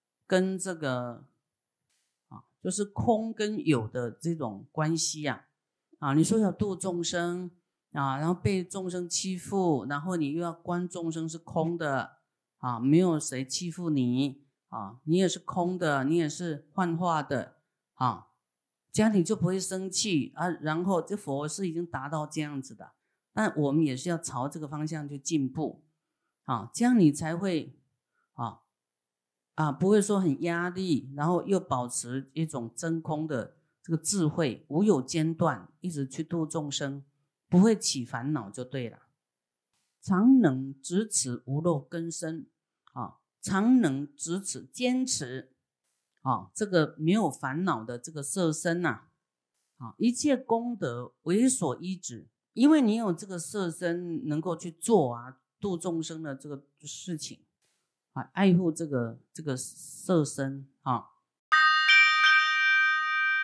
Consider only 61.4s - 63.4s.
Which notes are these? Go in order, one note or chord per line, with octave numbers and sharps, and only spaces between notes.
D#6 G6 A#6
G6 D7 G7
G6 D7 G7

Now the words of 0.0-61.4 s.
跟这个啊就是空跟有的这种关系呀，啊你说要度众生。啊，然后被众生欺负，然后你又要观众生是空的啊，没有谁欺负你啊，你也是空的，你也是幻化的啊，这样你就不会生气啊。然后这佛是已经达到这样子的，但我们也是要朝这个方向去进步啊，这样你才会啊啊，不会说很压力，然后又保持一种真空的这个智慧，无有间断，一直去度众生。不会起烦恼就对了，常能执持无漏根生啊，常能执持坚持啊，这个没有烦恼的这个色身呐，啊，一切功德为所依止，因为你有这个色身，能够去做啊，度众生的这个事情啊，爱护这个这个色身啊，